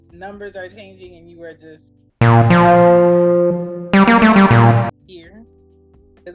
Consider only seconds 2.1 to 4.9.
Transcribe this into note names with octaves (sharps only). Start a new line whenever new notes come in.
A#2
F3
G3
A#3
A3
G3
A#2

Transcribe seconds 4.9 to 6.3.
here? Because